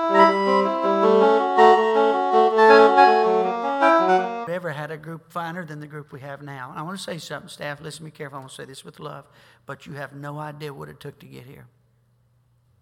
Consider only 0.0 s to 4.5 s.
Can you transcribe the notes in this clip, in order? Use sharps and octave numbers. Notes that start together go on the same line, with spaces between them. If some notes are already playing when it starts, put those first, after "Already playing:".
Already playing: E4
G3 A#5
B5
G3
C4
E4
G3
A3
C#4
F#4
A3 A#5
A3
C#4
F#4
A3
A3
A5
C#4 G#5
F#4
G#5
A3
F#3
A#3
C#4
E4 G5
F#3
F#5
A#3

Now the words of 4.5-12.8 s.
ever had a group finer than the group we have now. I want to say something, staff. Listen to me careful. I want to say this with love. But you have no idea what it took to get here.